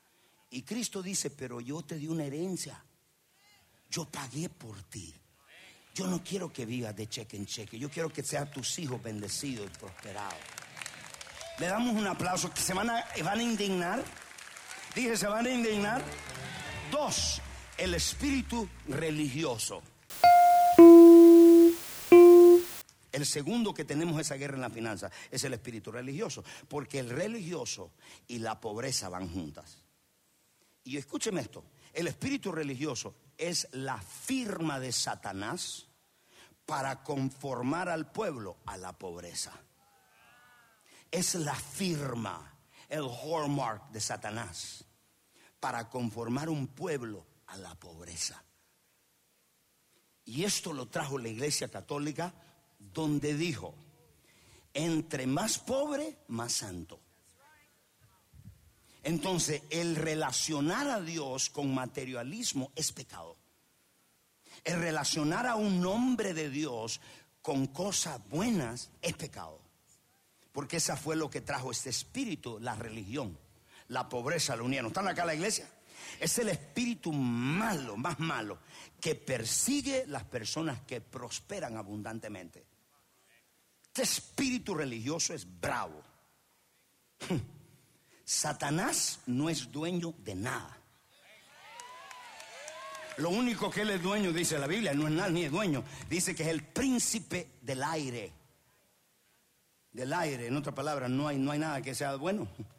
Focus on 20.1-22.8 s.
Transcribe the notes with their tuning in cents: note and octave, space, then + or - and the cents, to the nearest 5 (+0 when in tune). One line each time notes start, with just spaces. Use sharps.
F5 +15
E4 +40
F4 +0